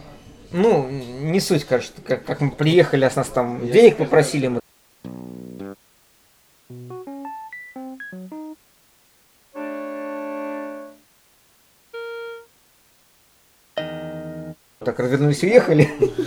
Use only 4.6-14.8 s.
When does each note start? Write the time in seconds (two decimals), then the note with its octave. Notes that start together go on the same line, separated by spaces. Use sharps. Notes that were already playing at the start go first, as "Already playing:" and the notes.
5.04 B1
5.59 G2
6.70 B2
6.90 F#4
7.07 C#4
7.25 A5
7.53 B6
7.76 C4
8.00 G#6
8.13 F#3
8.32 D#4
9.55 G3 A3 D4 C#5
11.94 A#4
13.78 E2 D#3 D#5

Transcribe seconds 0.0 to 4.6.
Ну, не суть, кажется, как, как мы приехали, а с нас там денег попросили, мы